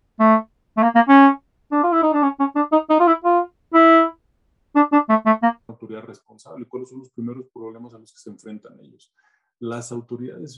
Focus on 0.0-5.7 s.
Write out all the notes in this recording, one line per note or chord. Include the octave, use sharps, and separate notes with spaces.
A3
A3
A#3
A#3
C#4
D4
F4
E4
D#4
D4
C#4
C#4
D4
D#4
D#4
F4
E4
F4
E4
D4
D4
A3
A3
A#3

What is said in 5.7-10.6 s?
autoridad responsable, cuáles son los primeros problemas a los que se enfrentan ellos. Las autoridades,